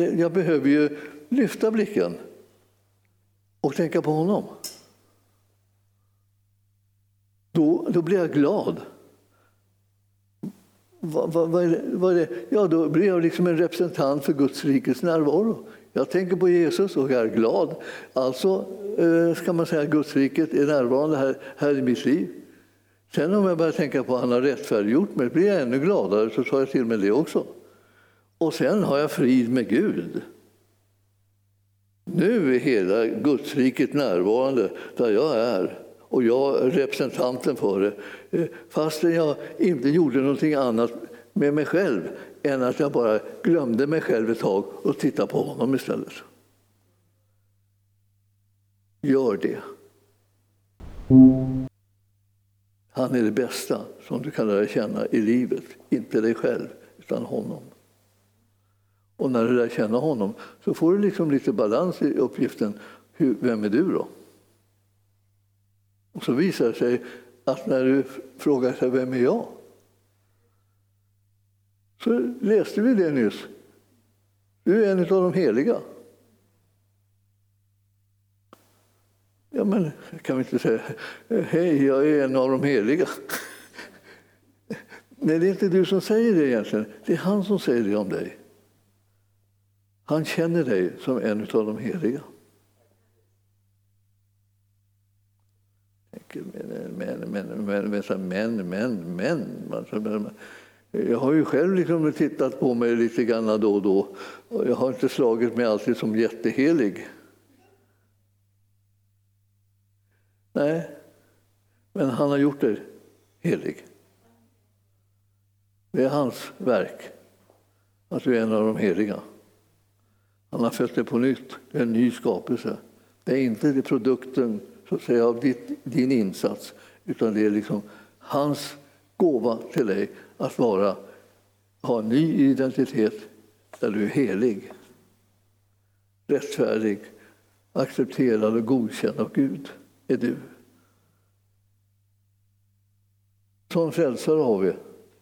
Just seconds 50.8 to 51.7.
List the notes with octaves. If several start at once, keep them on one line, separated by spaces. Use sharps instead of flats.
C3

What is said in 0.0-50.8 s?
jag behöver ju lyfta blicken och tänka på honom. Då, då blir jag glad. Va, va, va, är det, är det? Ja, då blir jag liksom en representant för Guds rikes närvaro. Jag tänker på Jesus och är glad. Alltså eh, ska man säga att Guds riket är närvarande här, här i mitt liv. Sen om jag börjar tänka på att han har rättfärdiggjort mig blir jag ännu gladare, så tar jag till mig det också. Och sen har jag frid med Gud. Nu är hela Gudsriket närvarande där jag är och jag är representanten för det. Eh, fastän jag inte gjorde någonting annat med mig själv än att jag bara glömde mig själv ett tag och tittade på honom istället. Gör det.